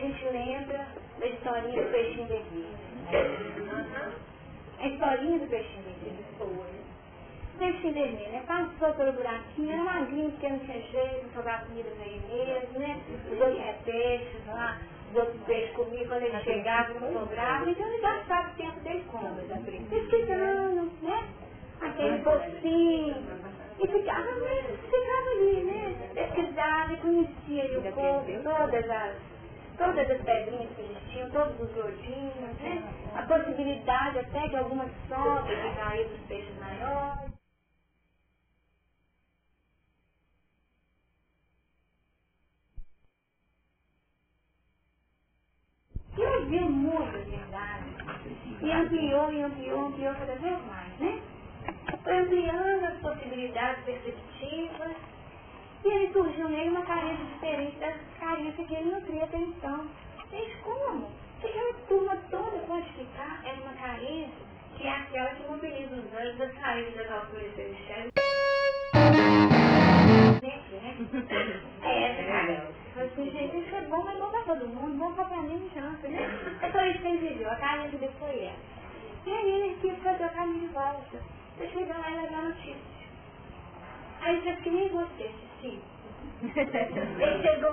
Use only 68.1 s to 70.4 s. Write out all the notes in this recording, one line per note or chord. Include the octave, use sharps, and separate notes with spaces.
C#5
A#2 D4 D#4
D#4 G#4
D#3 A#3 B3 D#4 G#4 A#4
F2 D#3 G#3 B3 D#4
B2 A3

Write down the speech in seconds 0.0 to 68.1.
a gente lembra da historinha do peixinho vermelho. A historinha do peixinho vermelho. Peixinho vermelho, né? Passou pelo buraquinho, era magrinho, porque não tinha jeito, sobrava comida pra ele mesmo, né? Os outros peixes lá, os outros peixes comiam, quando ele chegava não sobrava, então ele gastava o tempo dele como? Pesquisando, né? Aquele pocinho. E ficava, ficava ali, né? Pesquisava e conhecia ali o povo, todas as todas as pedrinhas que eles tinham, todos os gordinhos, né? A possibilidade até de algumas sobras de cair dos peixes maiores. E vi muitas verdades. E ampliou, e ampliou, ampliou cada vez mais, né? Ampliando as possibilidades perspectivas. E aí surgiu nele uma carência diferente das carências que ele nutria até então. Gente, como? Se aquela turma toda pode é uma carência que é aquela que mobiliza os anjos das carências das alturas celestiais,